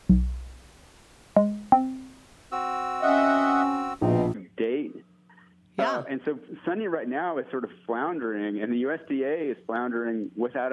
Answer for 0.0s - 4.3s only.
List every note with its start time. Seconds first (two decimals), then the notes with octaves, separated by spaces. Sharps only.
0.09 B1
1.37 G#3
1.72 C4
2.52 C4 F#4 E6
3.02 C#4 D#5 E5 F#5
4.01 A#1 B2 C4 D#4